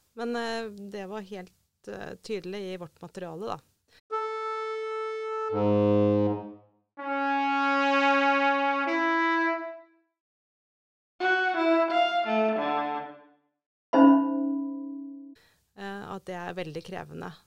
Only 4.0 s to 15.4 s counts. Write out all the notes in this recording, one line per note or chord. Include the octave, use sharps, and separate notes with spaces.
A4
G#2
C#4
E4
F#4
E4
F5
A3
D3
C#4 D#4 C5 E5 B5